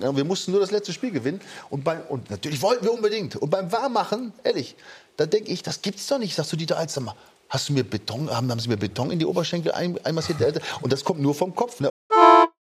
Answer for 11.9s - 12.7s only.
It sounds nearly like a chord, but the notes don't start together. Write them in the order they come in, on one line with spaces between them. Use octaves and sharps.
A4 F4 E4